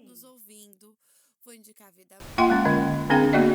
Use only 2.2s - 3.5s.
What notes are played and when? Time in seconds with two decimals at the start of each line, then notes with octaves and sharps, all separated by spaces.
2.38 A#3 F4 E5 F#5 G5 C6
2.50 G#3 C#4
2.65 D3 D#5
3.10 D3 C4 D4 G#4 F5 G5
3.33 A#3 B3 F#4 D5 D#5